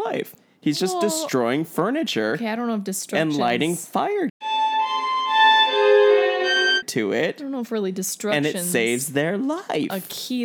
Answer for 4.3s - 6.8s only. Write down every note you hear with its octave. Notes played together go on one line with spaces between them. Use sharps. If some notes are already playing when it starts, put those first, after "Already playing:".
A5
C6
A5 A6
G#4 C5
F#4
G6